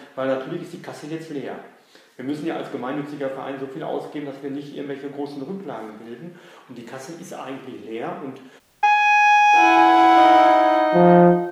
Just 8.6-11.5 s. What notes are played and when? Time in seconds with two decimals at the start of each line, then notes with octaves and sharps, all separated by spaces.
8.83 G#5
9.57 E4 F#5
10.17 D#4
10.94 F3